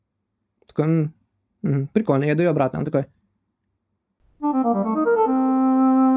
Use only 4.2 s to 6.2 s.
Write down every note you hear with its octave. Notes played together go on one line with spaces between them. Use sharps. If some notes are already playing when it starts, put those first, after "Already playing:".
D4
C4
A#3
G3
A3
D#4
A#4
A4
C4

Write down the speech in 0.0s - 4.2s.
такой, м -м, прикольно, я даю обратно, он такой,